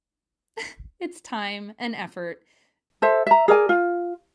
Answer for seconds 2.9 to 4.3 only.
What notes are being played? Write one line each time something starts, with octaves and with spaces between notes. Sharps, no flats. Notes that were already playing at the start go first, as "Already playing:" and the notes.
A4 C5 E5
E5 A#5
G#4 A#4 D5 G#5
F4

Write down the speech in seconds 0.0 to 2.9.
it's time and effort.